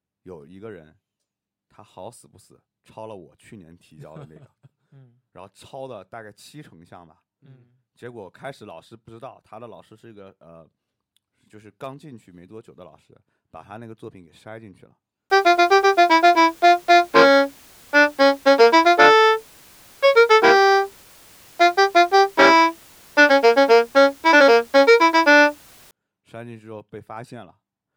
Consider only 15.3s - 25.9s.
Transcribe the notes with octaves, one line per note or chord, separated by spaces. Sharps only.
G4
F4
F4
G4
G4
F4
E4
F4
E4
F4
F4
F3 A#3 C#4
D4
C#4
C#4
A#3
E4
F4
D4 F4 A4
C#5
A#4
A4
A#3 E4 G4
F4
G4
F4
G4
G3 C#4 E4
D4
C#4
A#3
C#4
A#3
C#4
E4
D4
C#4
A#3
C#4
A#4
E4
E4
D4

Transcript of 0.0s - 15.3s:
有一个人，他好死不死抄了我去年提交的那个，嗯然后抄了大概七成像吧。嗯结果开始老师不知道，他的老师是一个呃，就是刚进去没多久的老师，把他那个作品给筛进去了，